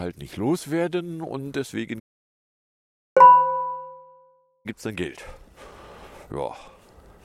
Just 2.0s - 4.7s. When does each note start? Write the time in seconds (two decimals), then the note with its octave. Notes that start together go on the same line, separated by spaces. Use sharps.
3.17 C5 B5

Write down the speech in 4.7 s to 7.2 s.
gibt es dann Geld. Ja.